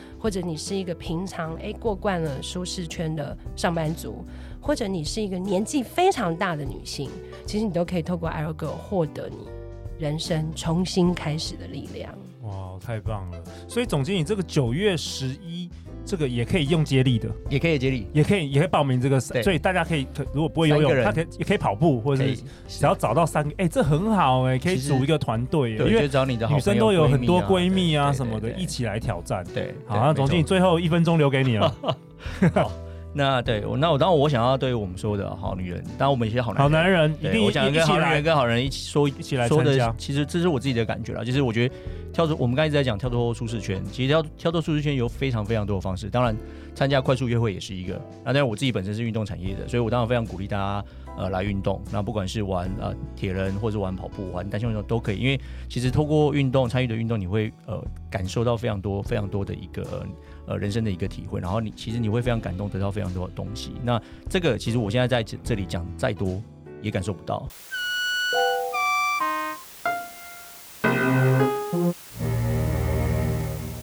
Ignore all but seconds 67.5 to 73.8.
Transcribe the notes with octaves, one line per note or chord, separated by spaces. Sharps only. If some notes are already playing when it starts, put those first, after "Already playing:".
F#6
B4 F5 G5
F#5 D6
D#4 C6
F5
A#1 C3
G#4
F3
A#1 D#2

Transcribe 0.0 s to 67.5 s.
或者你是一个平常哎过惯了舒适圈的上班族，或者你是一个年纪非常大的女性，其实你都可以透过 Irogo 获得你 人生重新开始的力量。哇，太棒了！所以总经理，这个九月十一。这个也可以用接力的，也可以接力，也可以也可以报名这个，所以大家可以可如果不会游泳，他可以也可以跑步，或者是只要找到三个，哎，这很好哎，可以组一个团队，因为找你的女生都有很多闺蜜啊什么的，一起来挑战。对，好，那总经理最后一分钟留给你了。好，那对，那我当然我想要对我们说的好女人，当然我们一些好男好男人，一定我想跟好女人跟好人一起说，一起来说的。其实这是我自己的感觉啦，就是我觉得。跳出，我们刚才一直在讲跳脱舒适圈，其实跳跳脱舒适圈有非常非常多的方式。当然，参加快速约会也是一个。那当然，我自己本身是运动产业的，所以我当然非常鼓励大家呃来运动。那不管是玩呃铁人，或者玩跑步、玩单项运动都可以。因为其实透过运动参与的运动，你会呃感受到非常多非常多的一个呃呃人生的一个体会。然后你其实你会非常感动，得到非常多的东西。那这个其实我现在在这这里讲再多也感受不到。